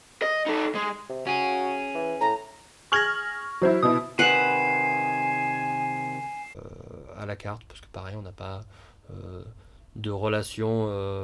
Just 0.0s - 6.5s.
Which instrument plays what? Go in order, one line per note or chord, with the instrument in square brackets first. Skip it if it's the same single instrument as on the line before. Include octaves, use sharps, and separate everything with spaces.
[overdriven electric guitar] D#5
D#4 A4
G#3
[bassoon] C3
[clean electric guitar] C#4 G#4 [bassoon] F#4
[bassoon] E3
[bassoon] A2 [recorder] A#5
[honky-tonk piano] G#4 F6 F#7 [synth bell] C#6 G#6 A#6
[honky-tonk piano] F#3 E4 [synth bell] F#4 C5
[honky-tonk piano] B2 E4 [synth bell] D#6
[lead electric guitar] C3 D#3 [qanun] B4 F#5 [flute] G#5 [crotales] C7 E7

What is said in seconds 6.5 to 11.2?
à la carte, parce que pareil, on n'a pas de relation